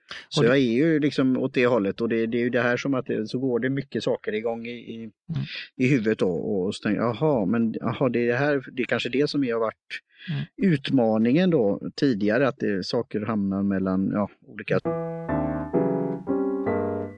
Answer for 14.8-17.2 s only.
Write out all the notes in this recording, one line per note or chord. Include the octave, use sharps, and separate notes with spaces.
E3 D6
D#2 C4 D4 E5 A6
C#3 E3 F#3 G3
G3 C4 C#4 G4
G2 G#3 A#3 B6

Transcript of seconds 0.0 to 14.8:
Så det... jag är ju liksom åt det hållet och det, det är ju det här som att så går det mycket saker igång i, i, mm. i huvudet då och så tänker jag, jaha, men jaha, det är det här, det är kanske det som har varit mm. utmaningen då tidigare, att det, saker hamnar mellan ja, olika mm.